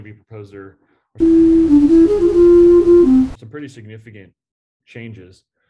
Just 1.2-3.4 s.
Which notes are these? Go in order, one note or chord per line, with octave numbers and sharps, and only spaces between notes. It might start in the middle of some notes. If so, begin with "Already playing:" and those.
Already playing: E4
D4
D4
E4
G#4
F4
G#4
F4
G#4
F4
C4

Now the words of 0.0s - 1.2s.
be proposed are, are